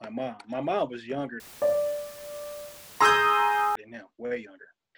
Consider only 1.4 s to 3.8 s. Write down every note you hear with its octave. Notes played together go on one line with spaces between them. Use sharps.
D5
G#4 A#5 C6 D#6 E6 G6